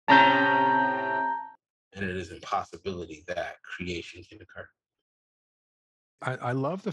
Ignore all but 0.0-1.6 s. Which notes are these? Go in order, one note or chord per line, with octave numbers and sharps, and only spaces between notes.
A2 C3 C#4 A5 A#5 G6